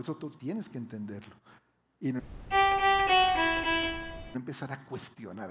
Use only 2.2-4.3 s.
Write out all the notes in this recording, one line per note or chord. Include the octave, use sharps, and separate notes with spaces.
G4
G4
F#4
E4
E4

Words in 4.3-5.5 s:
empezar a cuestionar